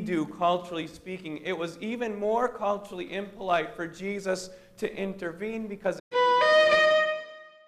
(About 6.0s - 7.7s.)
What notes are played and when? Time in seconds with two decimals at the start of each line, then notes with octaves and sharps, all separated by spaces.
6.13 B4
6.41 D#5
6.69 D#5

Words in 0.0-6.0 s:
do, culturally speaking, it was even more culturally impolite for Jesus to intervene because